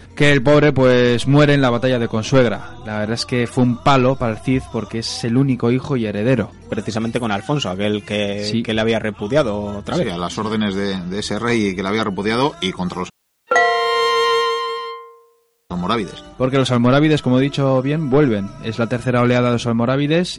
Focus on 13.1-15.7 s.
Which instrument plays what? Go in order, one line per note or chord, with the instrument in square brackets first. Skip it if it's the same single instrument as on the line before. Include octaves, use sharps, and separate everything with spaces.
[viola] A#4 C6 [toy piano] B4 F5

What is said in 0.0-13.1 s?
que el pobre pues muere en la batalla de Consuegra. La verdad es que fue un palo para el Cid porque es el único hijo y heredero. Precisamente con Alfonso, aquel que, Sí. que le había repudiado otra vez. Sí, a las órdenes de, de ese rey que le había repudiado y contra los